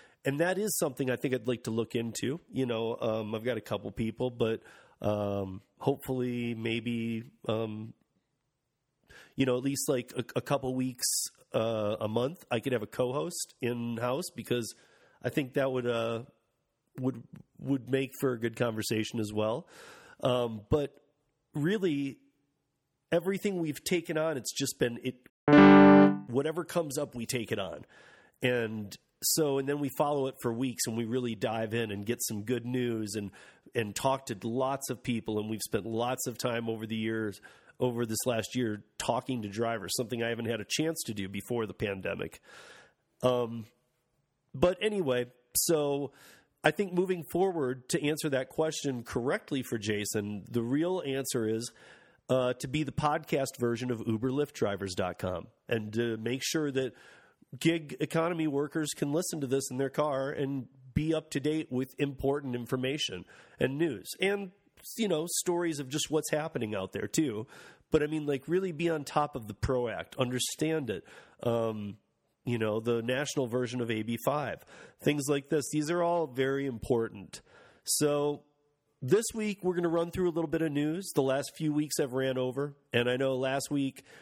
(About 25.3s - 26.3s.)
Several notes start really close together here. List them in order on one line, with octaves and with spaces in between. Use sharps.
D3 D4 G3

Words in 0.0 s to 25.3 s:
And that is something I think I'd like to look into. You know, um, I've got a couple people, but um, hopefully, maybe, um, you know, at least like a, a couple weeks uh, a month, I could have a co host in house because I think that would. Uh, would would make for a good conversation as well. Um, but really, everything we've taken on, it's just been it.